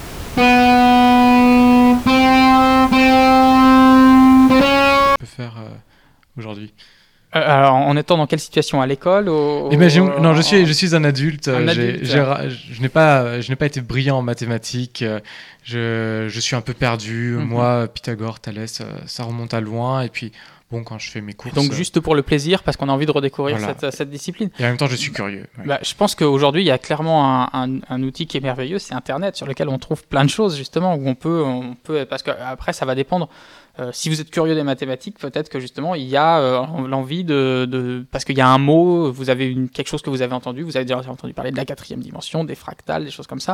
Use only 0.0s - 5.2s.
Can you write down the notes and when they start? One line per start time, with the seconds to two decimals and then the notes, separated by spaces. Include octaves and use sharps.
0.38 B3
2.07 C4
2.92 C4
4.50 C4
4.61 C#4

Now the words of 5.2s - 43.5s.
peux faire aujourd'hui? euh, alors, en étant dans quelle situation? À l'école au, Non, je suis, je suis un adulte. Un adulte. je n'ai pas, je n'ai pas été brillant en mathématiques. Je, je suis un peu perdu. Mhm. Moi, Pythagore, Thalès, ça remonte à loin. Et puis, bon, quand je fais mes courses. Donc, juste pour le plaisir, parce qu'on a envie de redécouvrir cette, cette, discipline. Et en même temps, je suis curieux. Bah, je pense qu'aujourd'hui, il y a clairement un, un, outil qui est merveilleux, c'est Internet, sur lequel on trouve plein de choses, justement, où on peut, on peut parce qu'après, ça va dépendre euh, si vous êtes curieux des mathématiques, peut-être que justement il y a euh, l'envie de, de, parce qu'il y a un mot, vous avez une, quelque chose que vous avez entendu, vous avez déjà entendu parler de la quatrième dimension, des fractales, des choses comme ça.